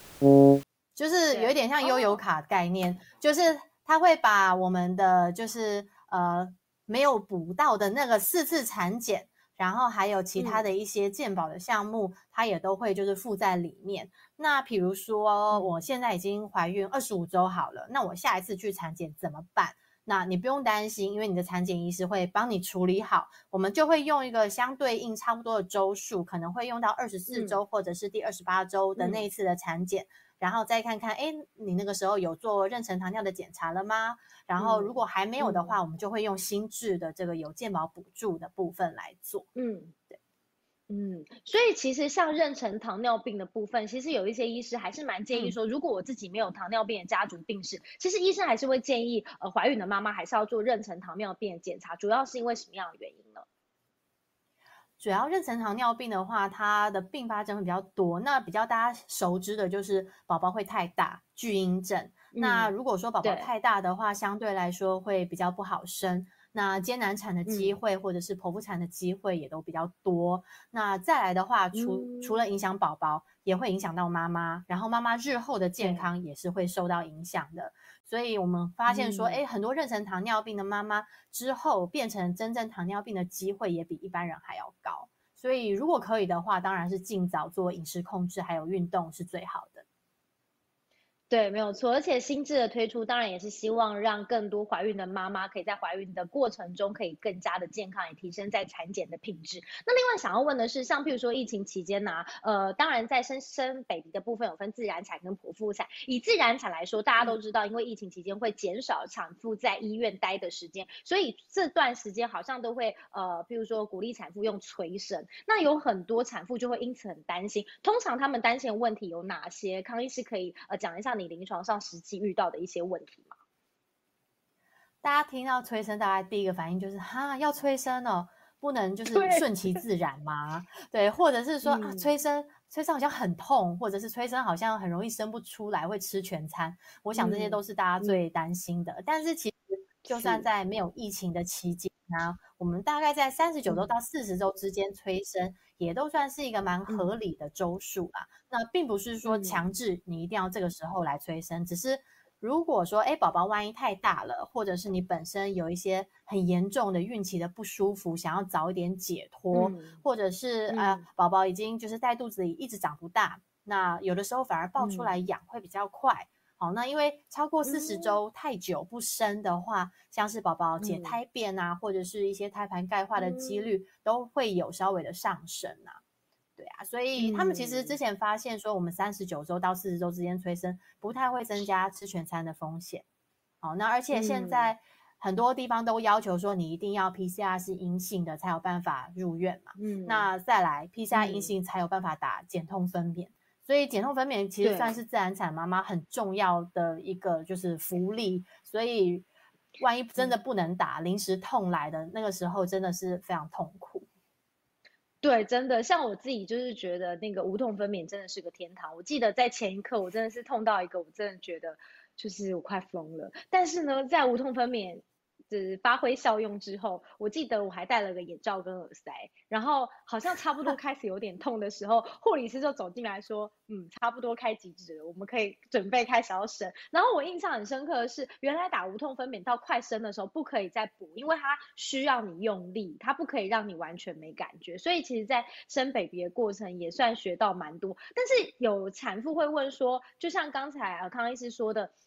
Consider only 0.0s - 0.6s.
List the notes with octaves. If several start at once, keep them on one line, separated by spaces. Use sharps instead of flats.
C#3